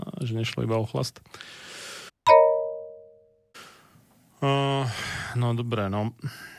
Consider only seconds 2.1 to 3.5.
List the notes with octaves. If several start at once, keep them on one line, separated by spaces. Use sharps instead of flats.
A#4 C#5 D#5 A#5 B5